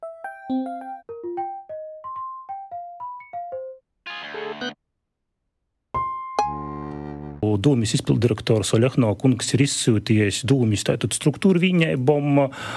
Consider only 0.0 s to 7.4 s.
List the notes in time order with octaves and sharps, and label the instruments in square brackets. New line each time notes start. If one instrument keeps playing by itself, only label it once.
[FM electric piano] E5
G5
C4
F5
G5
[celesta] A#4
F4
G5
D#5
C6
C6
G5
F5
B5
C#7
F5
C5
[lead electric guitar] F4 G#4 [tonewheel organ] G#5
[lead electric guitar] D2
[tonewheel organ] G#4 A4
B3 F#6 G6
[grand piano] C6
[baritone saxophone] D2 [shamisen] G#5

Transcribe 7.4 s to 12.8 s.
Dūmis izpildirektors Oļehno kungs ir izsūtījis Dūmis tātad struktūru viņēbom,